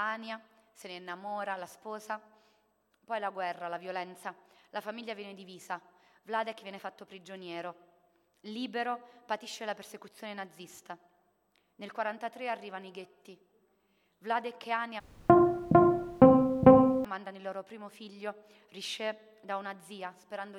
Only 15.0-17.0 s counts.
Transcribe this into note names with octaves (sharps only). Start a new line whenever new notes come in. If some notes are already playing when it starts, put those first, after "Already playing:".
F4
F4
C4
C4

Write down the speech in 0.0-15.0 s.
Ania, se ne innamora, la sposa, poi la guerra, la violenza, la famiglia viene divisa, Vladek viene fatto prigioniero, libero patisce la persecuzione nazista. Nel 1943 arrivano i ghetti. Vladek e Ania